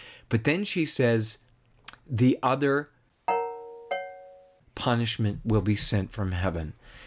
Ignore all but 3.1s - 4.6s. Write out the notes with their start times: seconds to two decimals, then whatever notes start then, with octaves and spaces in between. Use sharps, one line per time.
3.28 D#4 A#4 C#5 F#5 A#5
3.91 C#5 F#5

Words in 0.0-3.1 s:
But then she says, the other